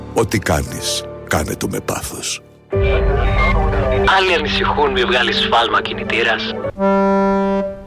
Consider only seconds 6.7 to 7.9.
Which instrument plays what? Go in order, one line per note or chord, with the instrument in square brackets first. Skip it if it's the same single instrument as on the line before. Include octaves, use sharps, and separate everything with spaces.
[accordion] G3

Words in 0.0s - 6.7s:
Ό,τι κάνεις, κάνε το με πάθος. Άλλοι ανησυχούν μη βγάλεις σφάλμα κινητήρας.